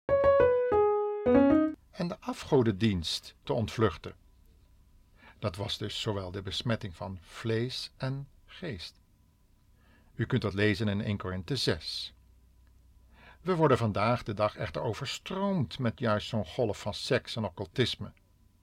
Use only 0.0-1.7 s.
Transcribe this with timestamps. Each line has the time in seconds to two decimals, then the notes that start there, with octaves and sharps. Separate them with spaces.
0.09 C#5
0.24 C#5
0.40 B4
0.72 G#4
1.26 B3
1.35 C#4
1.50 D#4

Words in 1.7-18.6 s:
en de afgodendienst te ontvluchten. Dat was dus zowel de besmetting van vlees en geest. U kunt dat lezen in 1 Korinthe 6. We worden vandaag de dag echter overstroomd met juist zo'n golf van seks en occultisme.